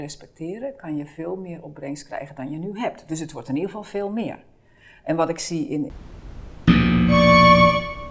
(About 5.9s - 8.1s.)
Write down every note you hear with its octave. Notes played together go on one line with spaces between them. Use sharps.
A#1 D#2 B2
D5 C#6